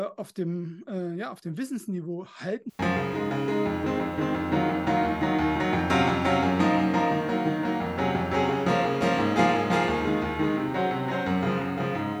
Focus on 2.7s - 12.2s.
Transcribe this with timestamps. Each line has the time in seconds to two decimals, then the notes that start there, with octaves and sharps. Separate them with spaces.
2.79 F#2 F3
2.96 C#3
3.13 G#3 D#4
3.31 C#3
3.48 G#3 D#4
3.66 F2
3.83 D#3 G#3 C4
4.00 F2
4.18 D#3 G#3 C4
4.35 F2
4.52 D#3 F#3 A#3 F4
4.69 F2
4.87 D#3 F#3 A#3 F4
5.03 D#2
5.21 D#3 F#3
5.39 D#2
5.55 D#3 F#3
5.73 F2
5.90 C3 F#3 C#4 F4
6.07 F2
6.25 C3 F#3 C#4 F4
6.42 F#2
6.59 F3 A#3 D#4 A#4
6.77 F#2
6.94 F3 A#3 D#4 A#4
7.11 D#3
7.28 F#3 A#3
7.45 D#3
7.63 F#3 A#3
7.80 F2
7.98 C3 F#3 C#4 G#4
8.15 F2
8.31 C3 F#3 C#4 G#4
8.49 C#3
8.66 F3 A#3 C#4
8.84 C#3
9.01 F3 A#3 C#4
9.18 G#2
9.36 F3 A#3 F4 G#4
9.53 G#2
9.70 F3 A#3 F4 G#4
9.88 D#2
10.05 D#3 G#3
10.22 D#2
10.39 D#3 G#3
10.57 C3
10.74 F#3 C#4 F#4 C5
10.91 C3
11.08 F#3 C#4 F#4 C5
11.26 F#2
11.43 C#3 F3
11.60 F#2
11.78 C#3 F3
11.95 G#2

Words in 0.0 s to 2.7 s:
auf, dem, äh, ja, auf dem Wissensniveau halten